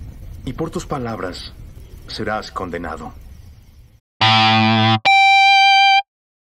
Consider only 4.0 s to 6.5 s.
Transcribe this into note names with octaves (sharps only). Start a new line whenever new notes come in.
A2
G5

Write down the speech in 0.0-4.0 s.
y por tus palabras serás condenado.